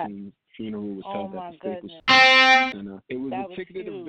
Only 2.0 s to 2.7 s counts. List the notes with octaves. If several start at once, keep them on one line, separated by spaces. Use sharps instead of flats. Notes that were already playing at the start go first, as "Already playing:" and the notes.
C4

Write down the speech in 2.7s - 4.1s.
Center. It was That a ticketed huge.